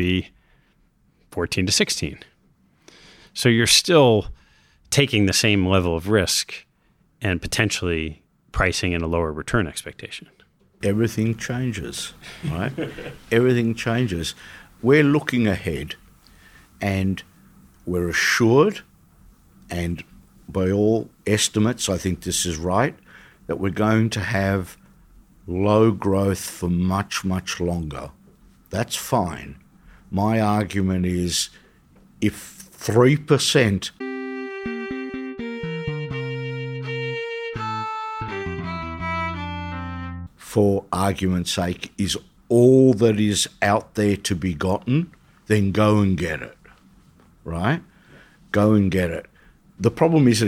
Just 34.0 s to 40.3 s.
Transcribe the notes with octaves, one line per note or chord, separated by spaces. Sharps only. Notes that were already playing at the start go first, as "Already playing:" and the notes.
Already playing: C4 G4
A#3
C4
C4
A#3 A#4
E3
D3
C3 A#4
A#4
A2 A4
A2
G2 G4
F2
E2
F2 E4
E2
F2 E4
D4
C4